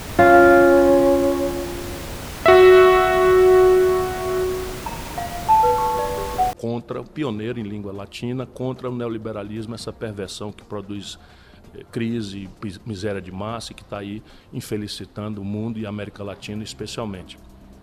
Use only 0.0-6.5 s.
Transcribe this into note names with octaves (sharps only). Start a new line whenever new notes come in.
C#4 F4
F#4 E5
A#5
F5
A5
B4
C#6
D5
G4
F#5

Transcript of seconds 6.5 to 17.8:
contra, pioneiro em língua latina, contra o neoliberalismo, essa perversão que produz eh, crise, miséria de massa e que está aí infelicitando o mundo e a América Latina especialmente.